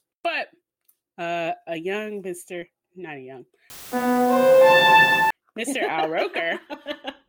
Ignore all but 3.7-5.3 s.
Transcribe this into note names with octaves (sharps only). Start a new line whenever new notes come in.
B3
C5
A5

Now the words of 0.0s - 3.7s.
But uh, a young Mister, not a young